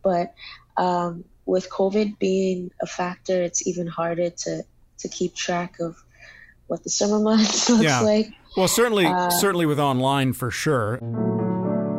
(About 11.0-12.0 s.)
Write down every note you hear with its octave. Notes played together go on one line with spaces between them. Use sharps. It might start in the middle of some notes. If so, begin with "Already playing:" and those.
Already playing: A#2
F#3 A3
F#3
A3 D4 A4